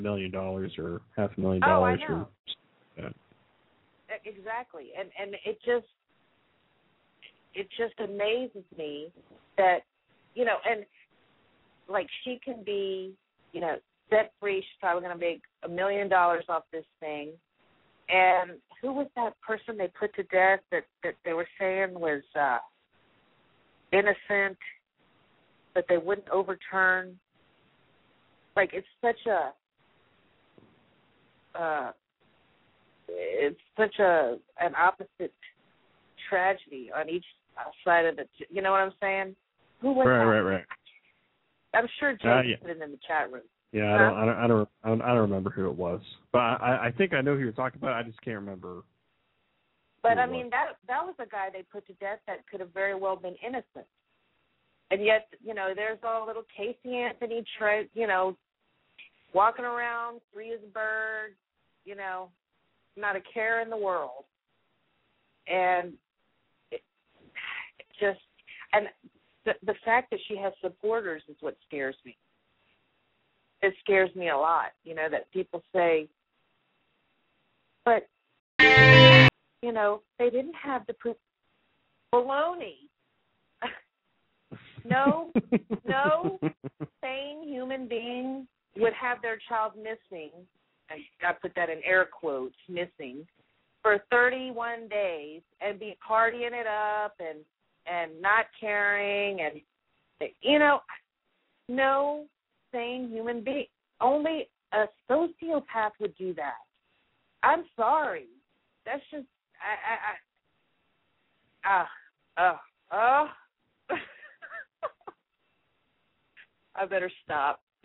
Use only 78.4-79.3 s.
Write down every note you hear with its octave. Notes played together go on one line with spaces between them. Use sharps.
C4 D#4 A4
C3 D#4 C5
C4 E4 C5
F#4 A4